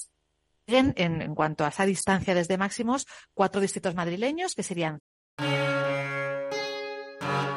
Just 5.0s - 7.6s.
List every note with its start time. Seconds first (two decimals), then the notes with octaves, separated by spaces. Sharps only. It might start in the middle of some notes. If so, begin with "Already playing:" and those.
5.38 C#3 C#4
5.84 C#3
6.51 G#4
7.21 F#2 C#3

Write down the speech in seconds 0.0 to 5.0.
En, en, cuanto a esa distancia desde máximos, cuatro distritos madrileños, que serían